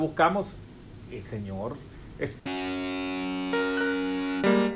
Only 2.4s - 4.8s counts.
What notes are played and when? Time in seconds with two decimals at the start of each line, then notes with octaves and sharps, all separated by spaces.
2.46 C#4 F#4
3.53 A#4
3.77 A#4 F#6
4.44 G3 G#3 A#3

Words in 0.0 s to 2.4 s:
buscamos, el Señor, es-